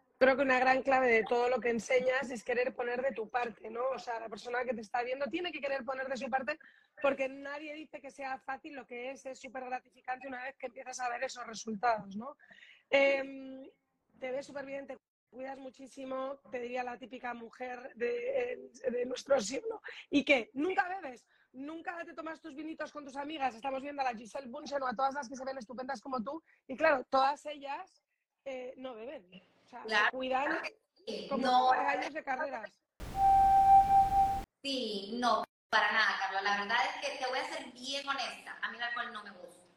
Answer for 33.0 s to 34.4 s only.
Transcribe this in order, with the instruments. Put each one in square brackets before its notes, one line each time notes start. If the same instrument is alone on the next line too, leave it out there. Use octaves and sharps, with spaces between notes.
[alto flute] G5